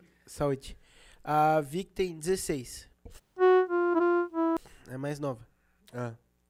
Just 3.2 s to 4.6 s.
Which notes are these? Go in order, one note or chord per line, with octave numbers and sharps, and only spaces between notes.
F#4
F4
E4
F4
E4